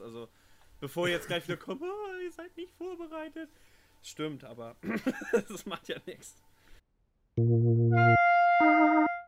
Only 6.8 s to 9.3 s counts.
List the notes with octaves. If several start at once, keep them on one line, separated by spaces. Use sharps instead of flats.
A#2
F5
D#4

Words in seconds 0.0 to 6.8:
Also, bevor jetzt gleich wieder kommt, oh, ihr seid nicht vorbereitet. Stimmt, aber das macht ja nichts.